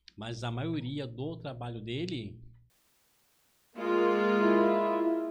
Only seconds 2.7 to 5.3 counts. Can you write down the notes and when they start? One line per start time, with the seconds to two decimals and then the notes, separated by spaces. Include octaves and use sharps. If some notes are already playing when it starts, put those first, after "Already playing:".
3.77 G#3 A#3 F4
4.42 E4